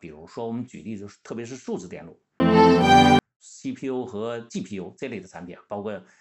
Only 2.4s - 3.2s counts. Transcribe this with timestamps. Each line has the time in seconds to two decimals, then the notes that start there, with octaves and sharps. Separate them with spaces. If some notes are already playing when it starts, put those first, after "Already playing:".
Already playing: F2 E3 A3 C4
2.52 A4
2.82 F2 D3 G3 B3 G5